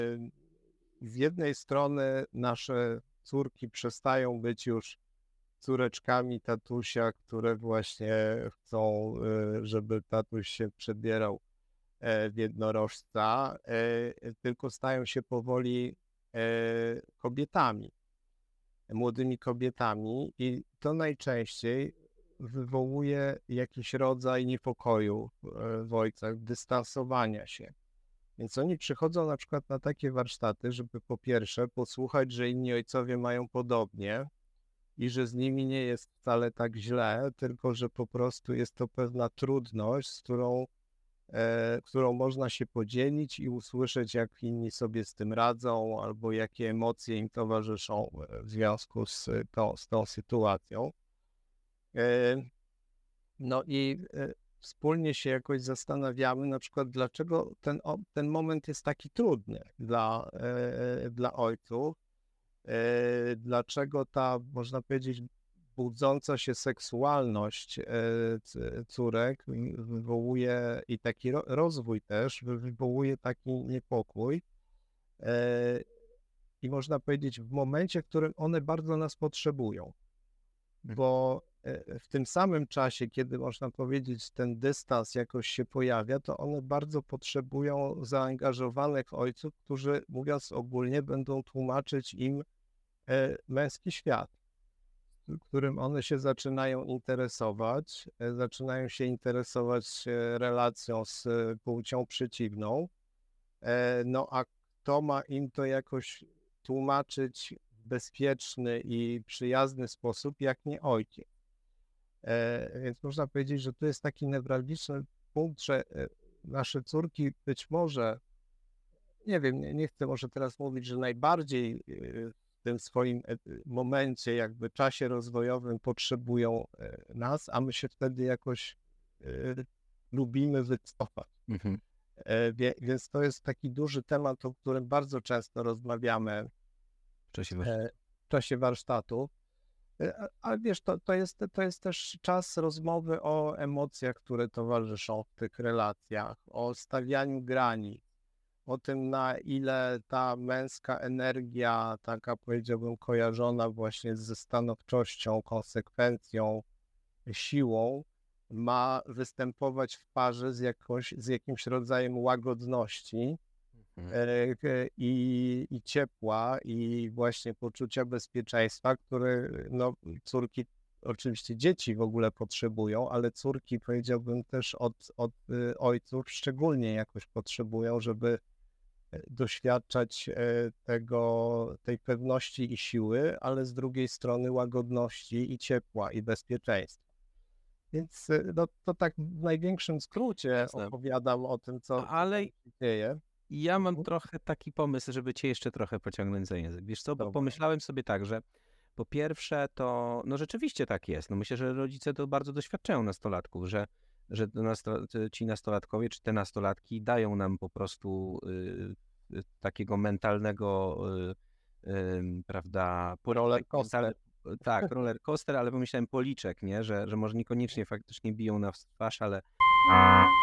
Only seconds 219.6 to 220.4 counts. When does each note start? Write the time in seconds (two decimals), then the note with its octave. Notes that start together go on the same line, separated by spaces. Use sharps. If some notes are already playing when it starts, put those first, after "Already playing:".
Already playing: C6
219.87 F#2 F#3 B3